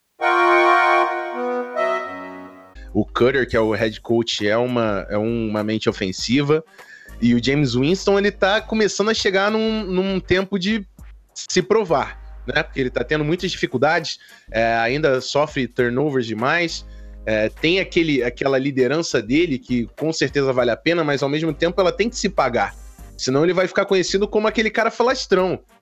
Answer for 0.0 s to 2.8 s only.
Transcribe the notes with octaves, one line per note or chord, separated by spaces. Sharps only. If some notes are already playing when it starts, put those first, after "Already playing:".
F4 A#4 D#5 F#5 G5 C#6
B3
F#3 D#5 E5
F#2